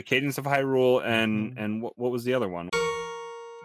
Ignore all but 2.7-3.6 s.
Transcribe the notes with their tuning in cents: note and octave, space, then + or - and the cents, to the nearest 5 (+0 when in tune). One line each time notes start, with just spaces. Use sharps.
A#4 +0 C#6 +0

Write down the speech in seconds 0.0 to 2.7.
Cadence of Hyrule and Mhm. and what what was the other one?